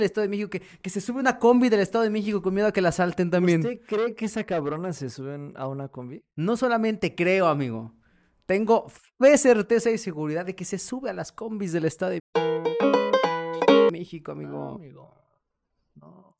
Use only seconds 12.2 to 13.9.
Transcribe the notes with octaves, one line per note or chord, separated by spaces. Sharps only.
E3 A#4
A#4
G#3 C#4
B4
C5
E3 B4
B4
G#3 C#4 A#4